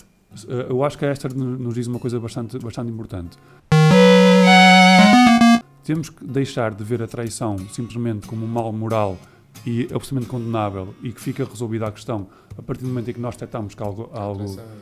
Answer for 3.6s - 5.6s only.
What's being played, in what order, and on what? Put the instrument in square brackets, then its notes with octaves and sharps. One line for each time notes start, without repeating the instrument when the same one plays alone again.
[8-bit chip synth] D#3
[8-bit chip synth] F#3 [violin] B4
[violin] F#5
[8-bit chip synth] G#3
B3
A#3
A#3